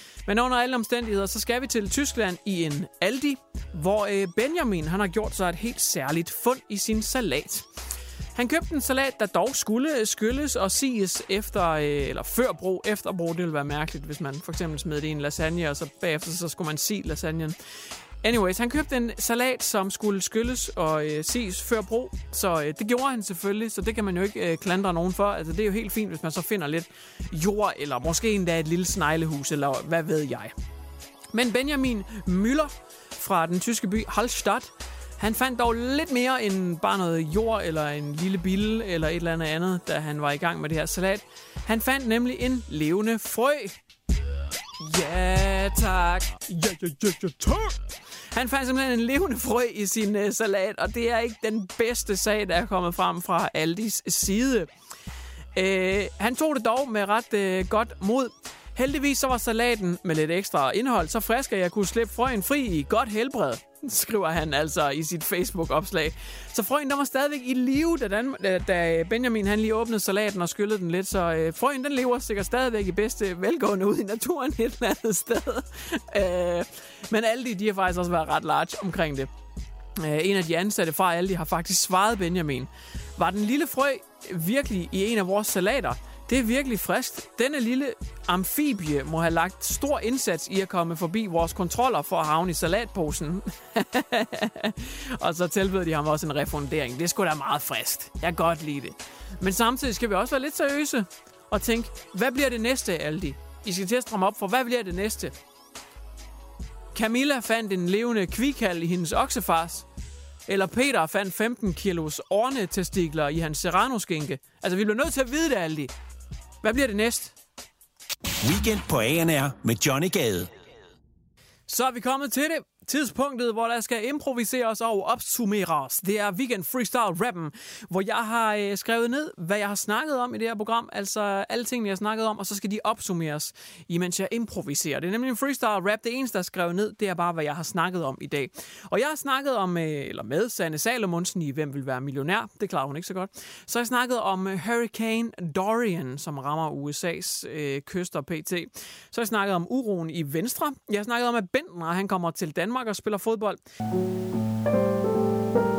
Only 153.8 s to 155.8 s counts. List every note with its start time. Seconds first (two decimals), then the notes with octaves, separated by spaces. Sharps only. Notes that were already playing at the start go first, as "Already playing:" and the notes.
Already playing: A2 F#5
153.92 F#3
154.32 A2
154.66 D5
154.73 G3 C5
155.04 A4
155.14 A2 G4
155.55 G3 A#4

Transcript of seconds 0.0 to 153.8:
Men under alle omstændigheder, så skal vi til Tyskland i en Aldi, hvor øh, Benjamin han har gjort sig et helt særligt fund i sin salat. Han købte en salat, der dog skulle øh, skylles og siges efter, øh, eller før brug, efter brug. Det ville være mærkeligt, hvis man for eksempel smed det i en lasagne, og så bagefter så skulle man sige lasagnen. Anyways, han købte en salat, som skulle skylles og øh, ses før brug, så øh, det gjorde han selvfølgelig, så det kan man jo ikke øh, klandre nogen for. Altså, det er jo helt fint, hvis man så finder lidt jord, eller måske endda et lille sneglehus, eller hvad ved jeg. Men Benjamin Müller fra den tyske by Hallstatt, han fandt dog lidt mere end bare noget jord, eller en lille bille, eller et eller andet andet, da han var i gang med det her salat. Han fandt nemlig en levende frø. Ja, tak. Ja, ja, ja, ja, tak. Han fandt simpelthen en levende frø i sin øh, salat, og det er ikke den bedste sag, der er kommet frem fra Aldis side. Øh, han tog det dog med ret øh, godt mod. Heldigvis så var salaten med lidt ekstra indhold så frisk, at jeg kunne slippe frøen fri i godt helbred, skriver han altså i sit Facebook-opslag. Så frøen, der var stadigvæk i live, da, Dan, da Benjamin han lige åbnede salaten og skyllede den lidt. Så øh, frøen, den lever sikkert stadigvæk i bedste velgående ud i naturen et eller andet sted. øh, men alle de, de har faktisk også været ret large omkring det. Øh, en af de ansatte fra Aldi har faktisk svaret Benjamin. Var den lille frø virkelig i en af vores salater? Det er virkelig friskt. Denne lille amfibie må have lagt stor indsats i at komme forbi vores kontroller for at havne i salatposen. og så tilbød de ham også en refundering. Det skulle da meget friskt. Jeg kan godt lide det. Men samtidig skal vi også være lidt seriøse og tænke, hvad bliver det næste, Aldi? I skal til at stramme op for, hvad bliver det næste? Camilla fandt en levende kvikal i hendes oksefars. Eller Peter fandt 15 kilos ornetestikler i hans serrano-skinke. Altså, vi bliver nødt til at vide det, Aldi. Hvad bliver det næste? Weekend på ANR med Johnny Gade. Så er vi kommet til det tidspunktet, hvor der skal improviseres og opsummeres. Det er Weekend Freestyle Rappen, hvor jeg har øh, skrevet ned, hvad jeg har snakket om i det her program. Altså alle tingene, jeg har snakket om, og så skal de opsummeres, imens jeg improviserer. Det er nemlig en freestyle rap. Det eneste, der er skrevet ned, det er bare, hvad jeg har snakket om i dag. Og jeg har snakket om, øh, eller med Sanne Salomonsen i Hvem vil være millionær. Det klarer hun ikke så godt. Så har jeg snakket om øh, Hurricane Dorian, som rammer USA's øh, kyster pt. Så har jeg snakket om uroen i Venstre. Jeg har snakket om, at Bentner, han kommer til Danmark og spiller fodbold.